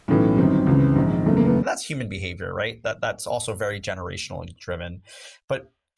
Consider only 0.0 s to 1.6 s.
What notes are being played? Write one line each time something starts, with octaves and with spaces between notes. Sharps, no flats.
B1 A2 E3 C#4
G1 F#2 D#3 C4
C#2 C#3 E3
A#1 G#2 D#3
F#1 E2 C#3 A3
A#3
B3